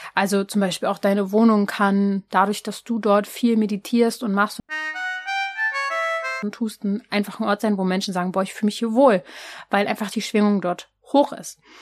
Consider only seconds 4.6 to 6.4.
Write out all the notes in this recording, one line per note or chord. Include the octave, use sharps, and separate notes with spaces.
D#4
F#5
G5
A5
C#5
E5
C5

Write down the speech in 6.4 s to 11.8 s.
und tust, ein einfacher Ort sein, wo Menschen sagen, boah, ich fühle mich hier wohl, weil einfach die Schwingung dort hoch ist.